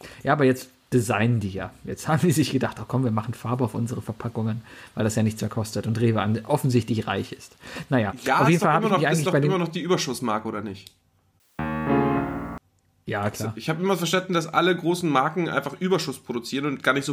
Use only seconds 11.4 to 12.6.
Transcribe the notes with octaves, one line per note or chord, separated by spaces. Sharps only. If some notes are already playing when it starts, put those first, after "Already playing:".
D#2
C#3 A3 C#4 F4
A#1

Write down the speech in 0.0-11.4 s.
Ja, aber jetzt designen die ja. Jetzt haben die sich gedacht, ach komm, wir machen Farbe auf unsere Verpackungen, weil das ja nichts mehr kostet und Rewe offensichtlich reich ist. Naja, Ja, auf jeden Fall habe immer ich noch, ist eigentlich doch bei immer noch die Überschussmarke, oder nicht?